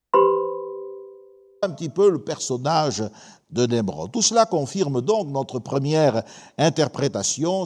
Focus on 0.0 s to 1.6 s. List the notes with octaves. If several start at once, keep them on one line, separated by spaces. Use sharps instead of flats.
G4 B4 C5 B5 C6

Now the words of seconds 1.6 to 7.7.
un petit peu le personnage de Nemrod. Tout cela confirme donc notre première interprétation,